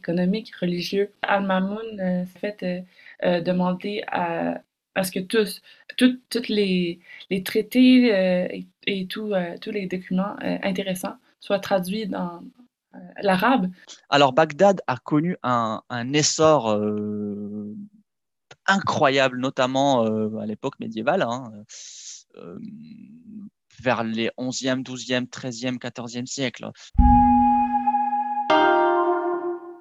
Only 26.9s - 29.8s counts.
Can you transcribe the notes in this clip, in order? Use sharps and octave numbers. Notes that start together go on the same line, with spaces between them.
B3 G#5
D#4 F4 G4 F5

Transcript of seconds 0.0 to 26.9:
économiques, religieux. Al-Mamoun euh, fait demander à, parce que tous, les, les traités euh, et, tout, euh, tous les documents euh, intéressants soient traduits dans l'arabe. Alors Bagdad a connu un, un essor incroyable, notamment à l'époque médiévale, hein, vers les 11e, 12e, 13e, 14e siècle.